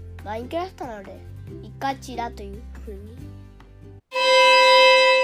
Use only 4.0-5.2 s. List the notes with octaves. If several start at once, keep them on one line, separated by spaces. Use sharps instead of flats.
C5 B5